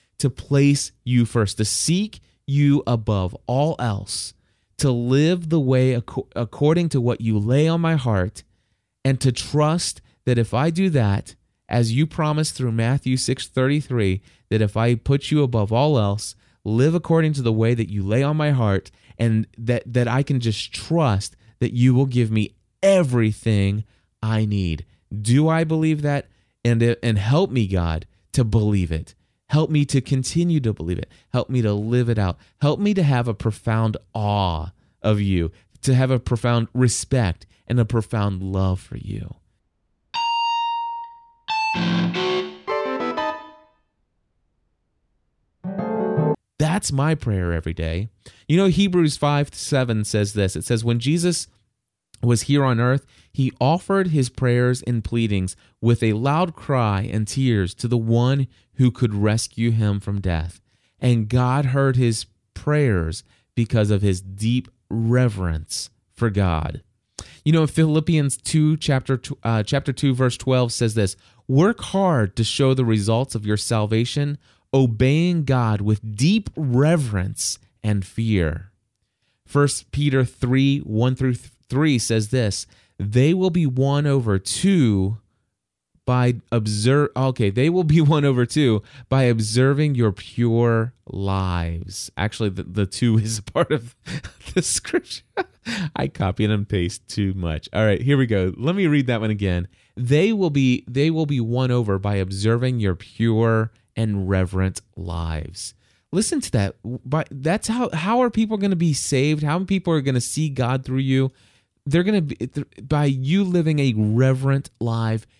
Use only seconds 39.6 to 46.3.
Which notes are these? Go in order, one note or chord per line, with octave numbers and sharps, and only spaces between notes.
A#5
A5
A2 F3
F#4 C5
G4 A4 D5 C6
C4
B3 E4
D#4 D#5 A5 B5
F#3 G3
A3 C#4 G#4 C5 F5
G3 F#4
D3 D#3 A3 A#3 C4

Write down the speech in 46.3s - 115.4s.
That's my prayer every day. You know, Hebrews 5 7 says this it says, When Jesus was here on earth, he offered his prayers and pleadings with a loud cry and tears to the one who could rescue him from death. And God heard his prayers because of his deep reverence for God. You know, Philippians 2, chapter, uh, chapter 2, verse 12 says this Work hard to show the results of your salvation obeying God with deep reverence and fear. 1 Peter 3 1 through 3 says this they will be won over two by observe okay they will be won over two by observing your pure lives actually the, the two is a part of the scripture i copy and paste too much all right here we go let me read that one again they will be they will be won over by observing your pure and reverent lives. Listen to that. But that's how how are people going to be saved? How people are going to see God through you? They're going to be by you living a reverent life.